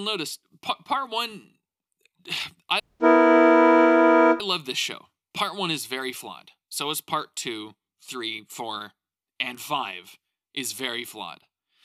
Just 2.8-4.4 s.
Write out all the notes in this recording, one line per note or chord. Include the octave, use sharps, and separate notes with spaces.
B3 E4 A#4